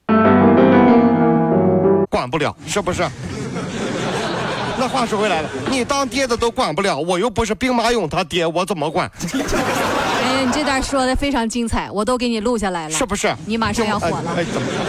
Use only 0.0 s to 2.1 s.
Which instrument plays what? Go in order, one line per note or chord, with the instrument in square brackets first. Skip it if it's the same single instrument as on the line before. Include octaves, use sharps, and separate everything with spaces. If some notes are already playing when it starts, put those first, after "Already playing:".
[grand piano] G2 A3
G2 B3
E3 A#3
G2 C4
E3 B3
E3 A#3
E3
E3 A#3
E3
G2 F#3
E3
E3 G3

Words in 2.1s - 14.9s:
管不了，是不是？那话说回来了，你当爹的都管不了，我又不是兵马俑他爹，我怎么管？哎，你这段说的非常精彩，我都给你录下来了，是不是？你马上要火了，哎，怎么？